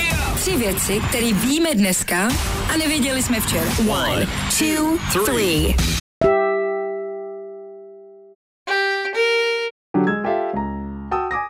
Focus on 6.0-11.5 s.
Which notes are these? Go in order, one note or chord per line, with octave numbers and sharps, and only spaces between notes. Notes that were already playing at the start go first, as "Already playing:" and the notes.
G4 E5
G4
A#4
D3 F#3 D4 F#4 G4
G#3 E6 G#6
F4 G4 A4 E5 F5
C#2 A#5
F#4 G5 A5 D#6 E6
G#5 D6 D#6 A#6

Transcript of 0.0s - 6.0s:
Tři věci, které víme dneska a nevěděli jsme včera. One, two, three.